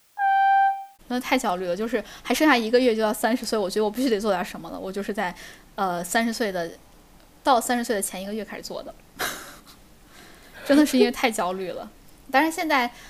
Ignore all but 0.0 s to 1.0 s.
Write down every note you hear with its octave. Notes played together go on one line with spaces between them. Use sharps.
G5